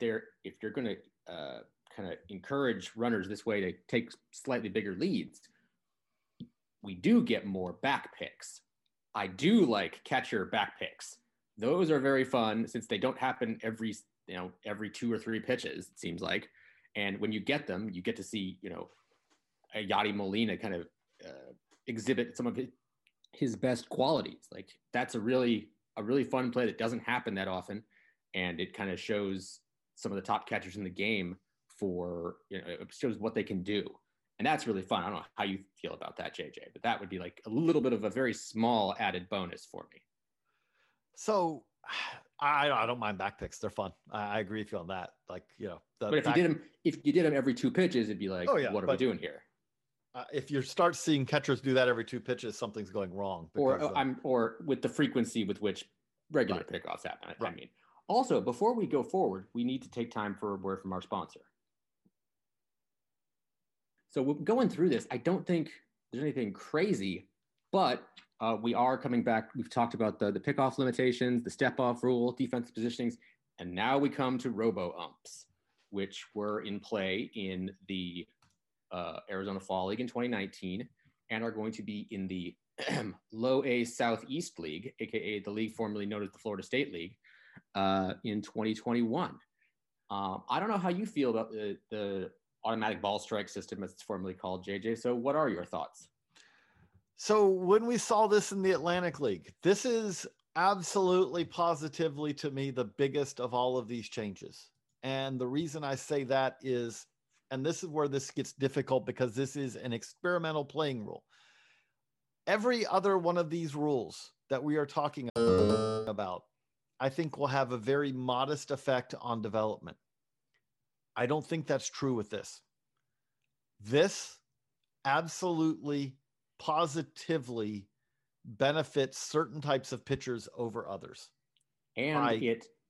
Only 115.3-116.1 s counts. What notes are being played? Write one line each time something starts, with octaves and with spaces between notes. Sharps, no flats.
A#2
F#2
G#2
A2